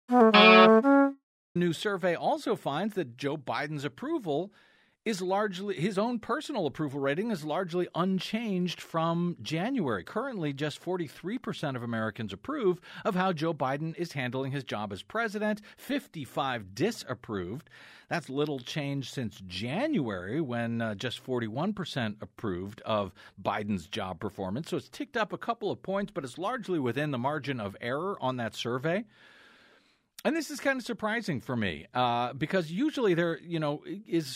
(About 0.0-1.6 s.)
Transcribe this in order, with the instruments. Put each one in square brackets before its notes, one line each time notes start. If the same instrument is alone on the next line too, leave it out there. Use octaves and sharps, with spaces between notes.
[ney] B3
A3
[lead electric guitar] F#3 [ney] G#3
[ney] A3
C#4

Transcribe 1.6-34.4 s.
new survey also finds that Joe Biden's approval is largely his own personal approval rating is largely unchanged from January. Currently, just 43% of Americans approve of how Joe Biden is handling his job as president, 55 disapproved. That's little change since January when uh, just 41% approved of Biden's job performance. So it's ticked up a couple of points, but it's largely within the margin of error on that survey. And this is kind of surprising for me uh, because usually there, you know, is